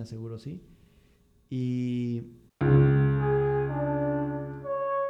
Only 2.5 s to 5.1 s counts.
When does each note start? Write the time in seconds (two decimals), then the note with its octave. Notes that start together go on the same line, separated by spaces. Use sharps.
2.61 C#2
3.19 G#4
3.70 D4
4.65 C#5